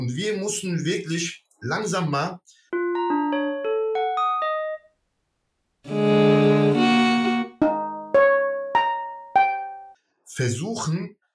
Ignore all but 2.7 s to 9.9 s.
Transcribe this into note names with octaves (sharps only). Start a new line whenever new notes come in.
F4
A#5
D4
C#5
A4
F#5
D#6
D#5
D3 G#3
A#3 F#4
D#4
C#5
A#5
G5